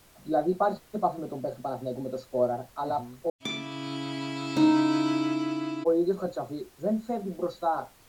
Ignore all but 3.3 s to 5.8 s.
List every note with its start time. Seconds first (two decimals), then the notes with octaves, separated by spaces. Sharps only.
3.45 C#3 E4 D6
4.56 D#4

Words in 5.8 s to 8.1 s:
ο ίδιος ο Χατσαφή δεν φεύγει μπροστά,